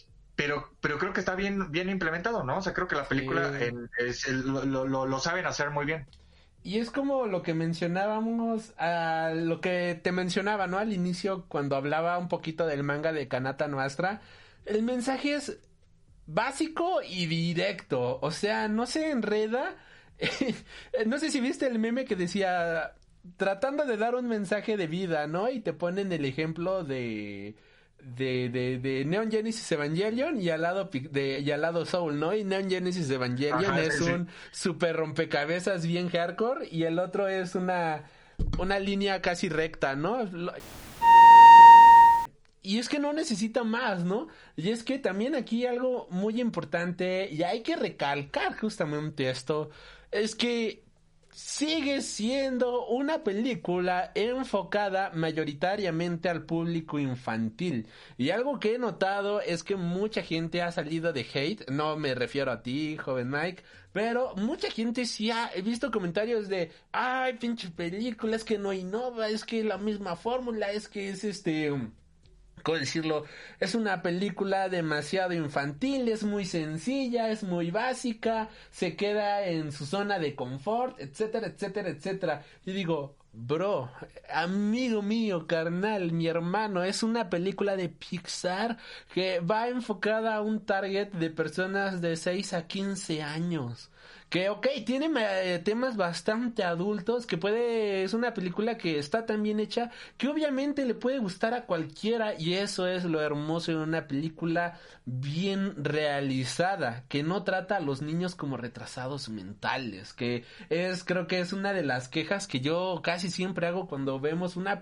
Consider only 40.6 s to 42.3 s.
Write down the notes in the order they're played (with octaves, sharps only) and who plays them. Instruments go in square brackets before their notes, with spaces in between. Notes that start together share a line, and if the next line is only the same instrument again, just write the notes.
[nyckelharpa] A#5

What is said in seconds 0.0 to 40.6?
pero, pero creo que está bien, bien implementado, ¿no? O sea, creo que la película Sí. en- es el- lo, lo- lo- lo saben hacer muy bien. Y es como lo que mencionábamos, a lo que te mencionaba, ¿no? Al inicio, cuando hablaba un poquito del manga de Kanata Nuestra, el mensaje es básico y directo, o sea, no se enreda. no sé si viste el meme que decía, tratando de dar un mensaje de vida, ¿no? Y te ponen el ejemplo de... De, de, de Neon Genesis Evangelion y al lado de, y al lado Soul, ¿no? Y Neon Genesis Evangelion Ajá, es sí, un super rompecabezas bien hardcore y el otro es una una línea casi recta, ¿no?